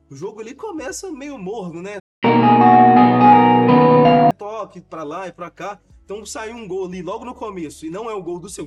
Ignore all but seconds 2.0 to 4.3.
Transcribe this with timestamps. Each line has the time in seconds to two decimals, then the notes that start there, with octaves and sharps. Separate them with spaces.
2.24 B2 A#3 D#4 A#4
2.43 G#4
2.61 F#4
2.97 B2 F#3 B3 D#4 G#4
3.21 G#4
3.32 A#4
3.68 D#2 C#3 F#3 B3 D#4 B4
4.05 F5